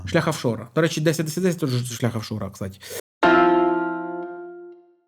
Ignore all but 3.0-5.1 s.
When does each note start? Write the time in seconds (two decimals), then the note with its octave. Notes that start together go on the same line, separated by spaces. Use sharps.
3.23 F3 C4 E4 F4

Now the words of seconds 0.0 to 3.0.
Шлях офшора. До речі, 10-10-10 теж шлях офшора, кстати.